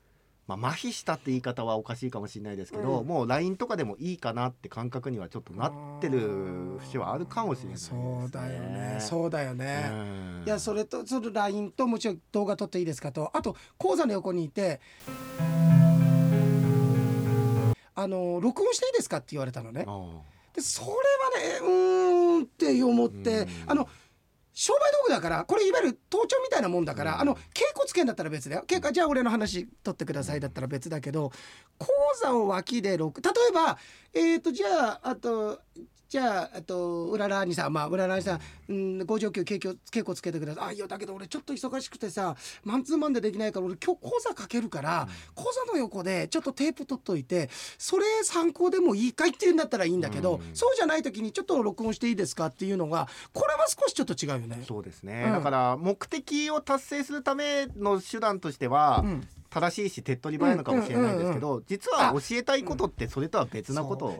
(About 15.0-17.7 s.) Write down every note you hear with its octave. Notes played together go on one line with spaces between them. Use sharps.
C4
E3
C3
C4
G#3
A#2
G#3
A#2
A2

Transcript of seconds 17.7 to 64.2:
あの録音していいですかって言われたのね。あ。でそれはねうーんって思ってうん。あの商売道具だからこれいわゆる盗聴みたいなもんだから、うん。あの稽古つけんだったら別だよ。稽古じゃあ俺の話取ってくださいだったら別だけど講座を脇で録例えばえっ、とじゃああとじゃああとうららにさまあうららにさ「うん五条級稽古稽古つけてください」あいやだけど俺ちょっと忙しくてさマンツーマンでできないから俺今日講座かけるから、講座の横でちょっとテープ取っといてそれ参考でもいいかいっていうんだったらいいんだけど、うん。そうじゃない時にちょっと録音していいですかっていうのがこれは少しちょっと違うよね。そうですね、うん。だから目的を達成するための手段としては、うん正しいし手っ取り早いのかもしれないですけど、実は教えたいことってそれとは別なこと。